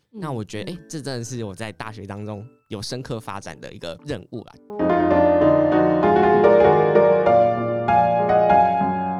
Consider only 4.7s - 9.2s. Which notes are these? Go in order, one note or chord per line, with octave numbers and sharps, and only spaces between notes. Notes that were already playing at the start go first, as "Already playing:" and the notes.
Already playing: G#3
F2 D#4
F4
D#4
F2 D4 F4
D3 D#4
F3 D#4 F#4
G#2 F4 G#4
F#4
F4 G#4
G#2
A#4 D5
G#4
D#3 F#4 A#4
F#3 A#4 D5
A#2 D5 F5
A#2
F3 F5 G#5
G#3
D#5 F#5
F#2 F5 G#5
F#2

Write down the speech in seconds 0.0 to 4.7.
嗯、那我觉得哎，这真的是我在大学当中有深刻发展的一个任务啦。